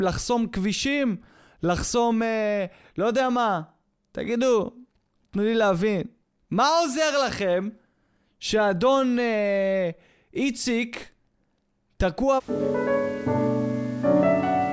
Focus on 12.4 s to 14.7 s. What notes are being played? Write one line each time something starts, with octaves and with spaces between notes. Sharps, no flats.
D3 G#3 B3 D4 A4
C#5
B4
C#5
B2 A3 D4
D3 F#3 C#4 D5
E5
F#5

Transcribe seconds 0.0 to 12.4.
לחסום כבישים, לחסום, uh, לא יודע מה. תגידו, תנו לי להבין. מה עוזר לכם שאדון uh, איציק תקוע